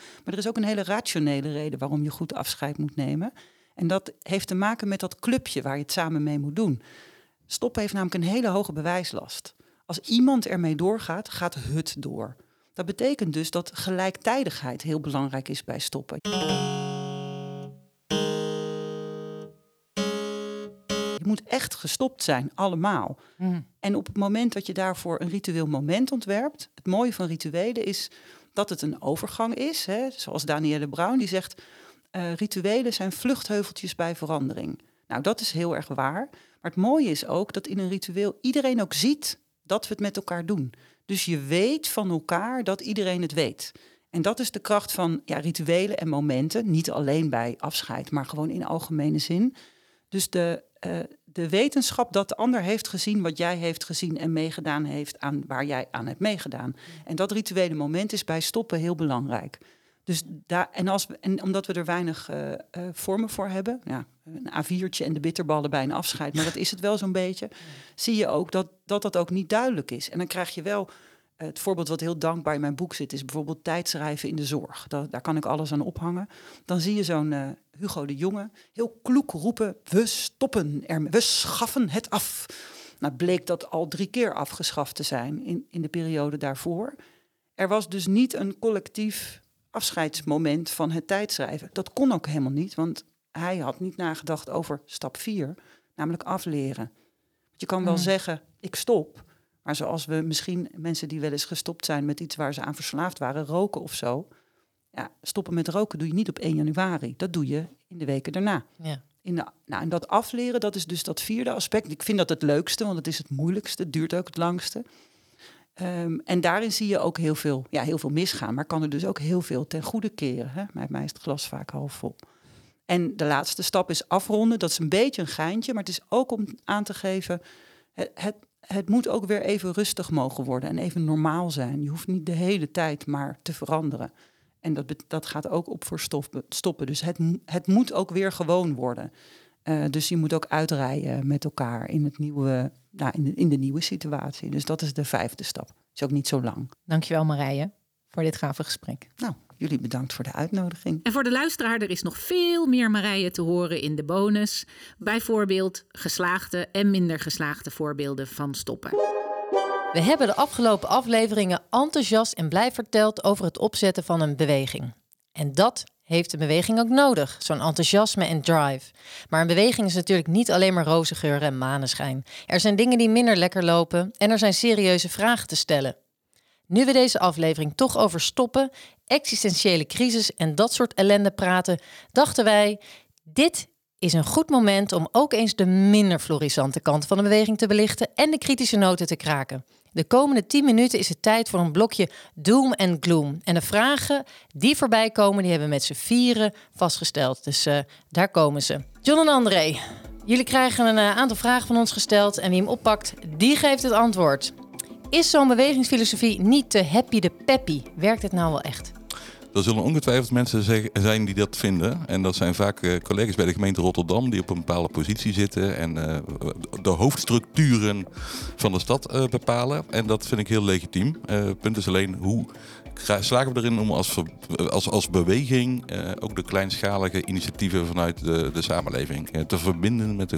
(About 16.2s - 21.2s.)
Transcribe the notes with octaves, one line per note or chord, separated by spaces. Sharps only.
G#3
F#3
D#3
C#3 F#3
D#3 G#3
G#3 C#4
G#3 C#4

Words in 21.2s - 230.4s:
Je moet echt gestopt zijn, allemaal. En op het moment dat je daarvoor een ritueel moment ontwerpt, het mooie van rituelen is dat het een overgang is. Hè? Zoals Danielle Brown die zegt, eh, rituelen zijn vluchtheuveltjes bij verandering. Nou, dat is heel erg waar. Maar het mooie is ook dat in een ritueel iedereen ook ziet dat we het met elkaar doen. Dus je weet van elkaar dat iedereen het weet. En dat is de kracht van ja, rituelen en momenten. Niet alleen bij afscheid, maar gewoon in algemene zin. Dus de, eh, de wetenschap dat de ander heeft gezien wat jij heeft gezien en meegedaan heeft aan waar jij aan hebt meegedaan. En dat rituele moment is bij stoppen heel belangrijk. Dus daar, en, als we, en omdat we er weinig eh, eh, vormen voor hebben, ja, een A4'tje en de bitterballen bij een afscheid, maar dat is het wel zo'n beetje, zie je ook dat, dat dat ook niet duidelijk is. En dan krijg je wel eh, het voorbeeld wat heel dankbaar in mijn boek zit, is bijvoorbeeld tijdschrijven in de zorg. Daar, kan ik alles aan ophangen. Dan zie je zo'n Hugo de Jonge heel kloek roepen: We stoppen ermee, we schaffen het af. Nou bleek dat al drie keer afgeschaft te zijn in, in de periode daarvoor. Er was dus niet een collectief afscheidsmoment van het tijdschrijven. Dat kon ook helemaal niet, want hij had niet nagedacht over stap vier, namelijk afleren. Want je kan wel zeggen, ik stop. Maar zoals we misschien mensen die wel eens gestopt zijn met iets waar ze aan verslaafd waren, roken of zo. Ja, stoppen met roken doe je niet op 1 januari. Dat doe je in de weken daarna. Ja. In de, nou, en dat afleren, dat is dus dat vierde aspect. Ik vind dat het leukste, want het is het moeilijkste. Het duurt ook het langste. Ehm, en daarin zie je ook heel veel, ja, heel veel misgaan. Maar kan er dus ook heel veel ten goede keren. Hè? Bij mij is het glas vaak half vol. En de laatste stap is afronden. Dat is een beetje een geintje, maar het is ook om aan te geven... Het, het, het moet ook weer even rustig mogen worden en even normaal zijn. Je hoeft niet de hele tijd maar te veranderen. En dat, dat gaat ook op voor stoppen. Dus het, het moet ook weer gewoon worden. Uh, dus je moet ook uitrijden met elkaar in, het nieuwe, nou, in, de, in de nieuwe situatie. Dus dat is de vijfde stap. Is ook niet zo lang. Dankjewel Marije voor dit gave gesprek. Nou, jullie bedankt voor de uitnodiging. En voor de luisteraar, er is nog veel meer Marije te horen in de bonus. Bijvoorbeeld geslaagde en minder geslaagde voorbeelden van stoppen. We hebben de afgelopen afleveringen enthousiast en blij verteld over het opzetten van een beweging. En dat heeft de beweging ook nodig, zo'n enthousiasme en drive. Maar een beweging is natuurlijk niet alleen maar roze geur en maneschijn. Er zijn dingen die minder lekker lopen en er zijn serieuze vragen te stellen. Nu we deze aflevering toch over stoppen, existentiële crisis en dat soort ellende praten, dachten wij: dit is een goed moment om ook eens de minder florissante kant van de beweging te belichten en de kritische noten te kraken. De komende 10 minuten is het tijd voor een blokje doom en gloom. En de vragen die voorbij komen, die hebben we met z'n vieren vastgesteld. Dus uh, daar komen ze. John en André, jullie krijgen een uh, aantal vragen van ons gesteld. En wie hem oppakt, die geeft het antwoord. Is zo'n bewegingsfilosofie niet te happy de peppy? Werkt het nou wel echt? Er zullen ongetwijfeld mensen zijn die dat vinden. En dat zijn vaak uh, collega's bij de gemeente Rotterdam die op een bepaalde positie zitten en uh, de hoofdstructuren van de stad uh, bepalen. En dat vind ik heel legitiem. Het punt is alleen hoe slagen we erin om als, als, als beweging ook de kleinschalige initiatieven vanuit de, de samenleving te verbinden met de